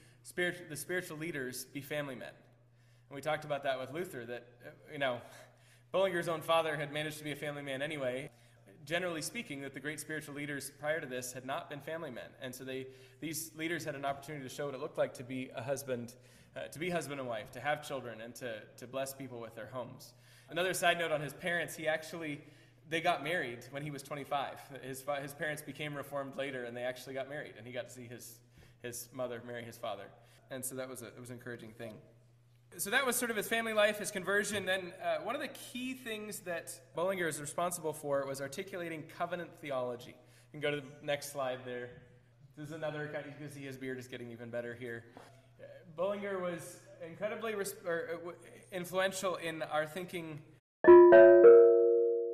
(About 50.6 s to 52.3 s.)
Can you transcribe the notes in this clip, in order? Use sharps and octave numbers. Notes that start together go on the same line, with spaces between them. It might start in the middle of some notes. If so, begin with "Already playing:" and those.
F4 D#5
C#5 E5
A#4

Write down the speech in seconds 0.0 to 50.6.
spirit, the spiritual leaders be family men. And we talked about that with Luther. That uh, you know, Bullinger's own father had managed to be a family man anyway generally speaking, that the great spiritual leaders prior to this had not been family men. And so they, these leaders had an opportunity to show what it looked like to be a husband, uh, to be husband and wife, to have children, and to, to bless people with their homes. Another side note on his parents, he actually, they got married when he was 25. His, his parents became reformed later, and they actually got married, and he got to see his, his mother marry his father. And so that was, a, it was an encouraging thing so that was sort of his family life, his conversion. Then uh, one of the key things that Bullinger is responsible for was articulating covenant theology. You can go to the next slide there. This is another kind. You can see his beard is getting even better here. Uh, Bullinger was incredibly res- or, uh, influential in our thinking